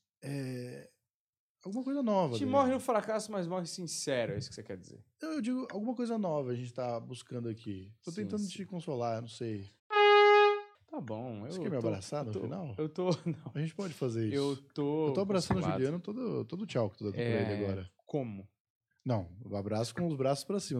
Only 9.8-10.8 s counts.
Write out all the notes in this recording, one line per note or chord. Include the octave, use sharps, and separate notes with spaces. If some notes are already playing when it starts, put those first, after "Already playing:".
G#4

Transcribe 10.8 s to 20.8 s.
Tá bom. Eu Você quer me tô- abraçar eu no tô- final? Eu tô. Não. A gente pode fazer isso. Eu tô. Eu tô abraçando o. Juliano todo, todo tchau que tu dá pra É, ele agora. Como? Não, abraço com os braços pra cima.